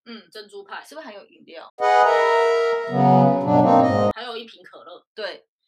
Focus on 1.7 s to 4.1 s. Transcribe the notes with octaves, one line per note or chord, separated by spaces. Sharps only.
G#4 B4 D#5 F#5
A#4 E5 A#5
C#3 F#3 B3
G2 B2 F#3 D4
A#3 C4 D#4
G#2 D#5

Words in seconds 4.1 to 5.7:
还有一瓶可乐，对，